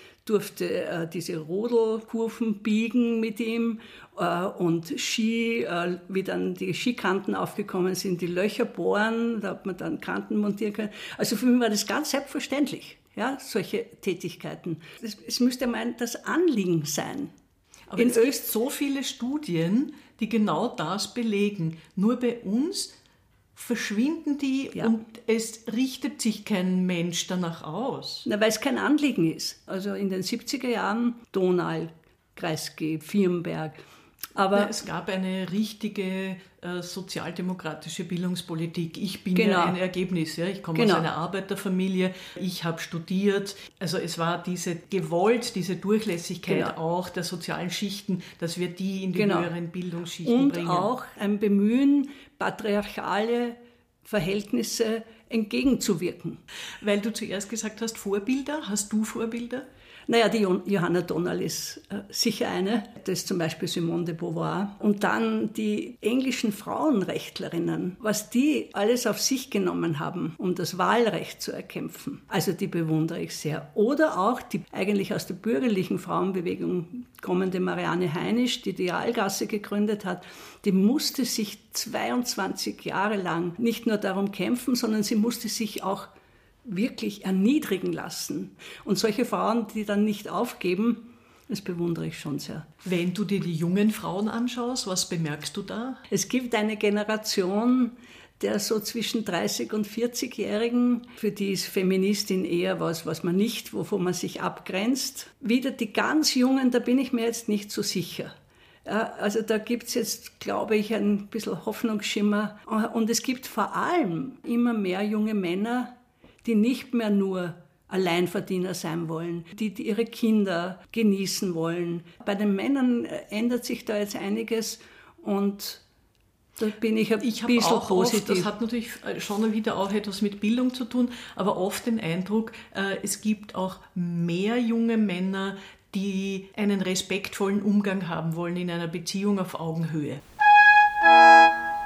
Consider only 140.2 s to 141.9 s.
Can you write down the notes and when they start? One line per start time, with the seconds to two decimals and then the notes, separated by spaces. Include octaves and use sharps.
140.42 G#5
141.03 A#3 E4 G#5